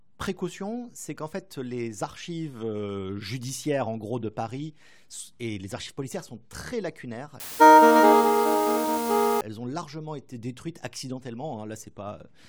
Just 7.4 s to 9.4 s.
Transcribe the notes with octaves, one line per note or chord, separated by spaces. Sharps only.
D#4 A#4
A#3 A#4
A#4
A#3 G#4
G#4
D#4
A#3
A#3
G#4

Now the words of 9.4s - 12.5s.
Elles ont largement été détruites accidentellement. hein. Là, c'est pas.